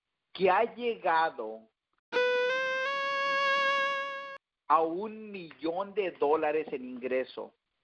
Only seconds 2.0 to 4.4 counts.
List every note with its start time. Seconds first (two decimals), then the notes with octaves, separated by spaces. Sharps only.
2.13 B4
2.50 C5
2.85 C#5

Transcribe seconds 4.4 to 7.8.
a un millón de dólares en ingreso